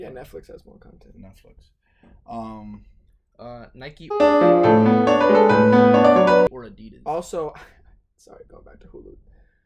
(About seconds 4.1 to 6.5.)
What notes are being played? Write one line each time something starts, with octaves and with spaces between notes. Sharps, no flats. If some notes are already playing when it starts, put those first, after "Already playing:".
Already playing: G#4
D4
F3
A2 A4
B3
D4 C#5
B4
G#3
A4
A2 B4
B3
D4 C#5
D5
F#3 C#5
B4